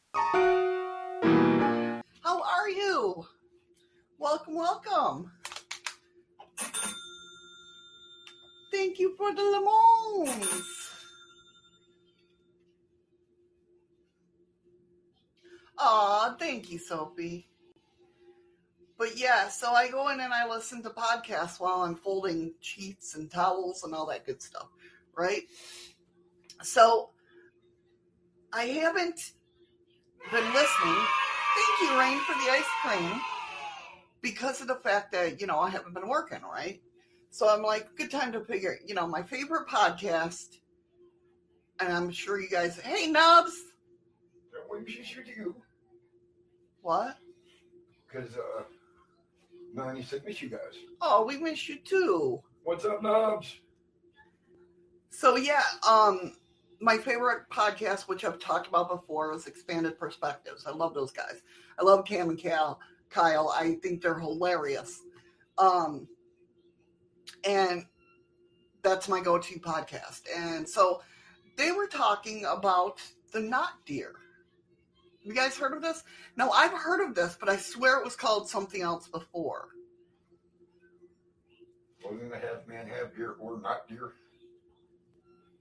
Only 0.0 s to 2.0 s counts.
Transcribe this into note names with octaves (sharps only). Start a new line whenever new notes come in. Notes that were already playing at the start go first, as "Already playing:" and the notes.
A5 A#5 C#6 D#6
F#4 F5 F#6 D7
B2 E3 G3 A#3 E4 A#4
A#2 D4 G#5